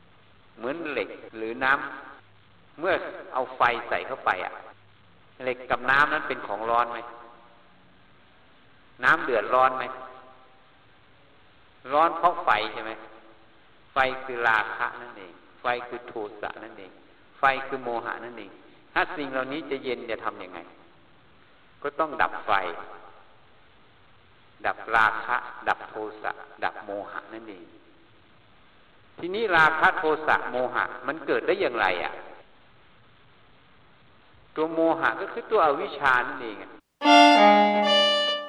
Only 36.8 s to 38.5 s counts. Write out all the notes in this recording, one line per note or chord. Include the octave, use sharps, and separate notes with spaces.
D4 F5
G#3
D5